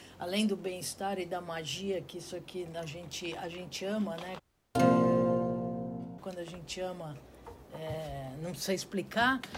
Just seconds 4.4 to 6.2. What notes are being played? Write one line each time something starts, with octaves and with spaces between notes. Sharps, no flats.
C2 A#2 F3 F4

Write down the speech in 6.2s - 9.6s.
Quando a gente ama, é, não sei explicar,